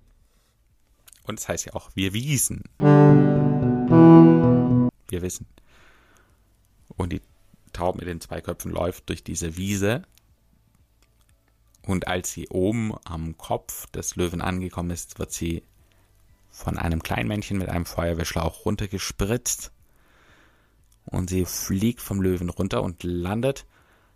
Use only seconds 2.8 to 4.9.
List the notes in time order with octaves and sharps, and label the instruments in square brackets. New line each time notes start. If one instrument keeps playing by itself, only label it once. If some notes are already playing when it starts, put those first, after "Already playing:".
[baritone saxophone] D3 [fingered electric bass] G3
[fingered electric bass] B2
B2
B2
[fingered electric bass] B2 [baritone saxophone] E3
[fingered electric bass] B3
B2
B2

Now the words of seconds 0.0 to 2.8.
Und es heißt ja auch, wir wiesen,